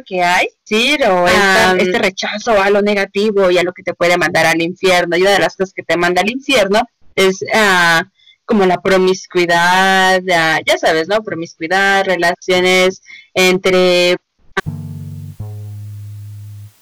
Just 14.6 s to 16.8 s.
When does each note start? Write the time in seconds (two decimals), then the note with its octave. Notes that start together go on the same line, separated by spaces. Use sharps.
14.66 G2 D3 E3 A#3
15.40 G#2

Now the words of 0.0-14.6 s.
que hay, sí, o ah, este rechazo a lo negativo y a lo que te puede mandar al infierno. Y una de las cosas que te manda al infierno es ah, como la promiscuidad, ya sabes, ¿no? Promiscuidad, relaciones entre